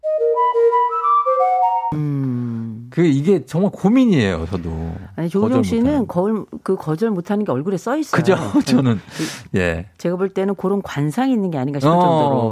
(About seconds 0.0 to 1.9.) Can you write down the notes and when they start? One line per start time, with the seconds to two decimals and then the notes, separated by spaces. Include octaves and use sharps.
0.04 D#5
0.20 A#4
0.35 B5
0.54 A#4
0.72 B5
0.91 E6
1.03 D6
1.26 C5
1.39 F#5
1.62 A#5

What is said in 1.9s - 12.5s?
음. 그 이게 정말 고민이에요, 저도. 아니 조우정 씨는 거울 그 거절 못하는 게 얼굴에 써 있어요. 그죠? 저는 그 예. 제가 볼 때는 그런 관상이 있는 게 아닌가 싶을 어, 정도로.